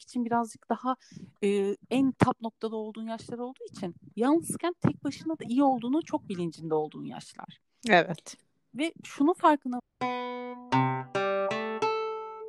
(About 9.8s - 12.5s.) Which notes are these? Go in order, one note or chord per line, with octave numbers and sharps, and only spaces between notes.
B3
C3
G3
A3
A4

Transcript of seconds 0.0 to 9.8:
için birazcık daha e, en top noktada olduğun yaşlar olduğu için yalnızken tek başına da iyi olduğunu çok bilincinde olduğun yaşlar. Evet. Ve şunun farkına